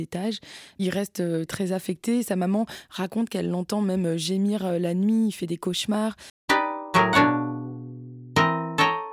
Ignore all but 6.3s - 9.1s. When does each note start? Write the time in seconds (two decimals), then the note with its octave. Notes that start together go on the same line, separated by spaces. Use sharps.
6.49 D#4 G4 B4 D5
6.94 A2 F#3 G4 G#4 A#4
7.13 B2 D4 C#5 F5 F#5
8.36 E3 C4 A#4 D#5
8.78 A4 C#5 D#5 G5 A#5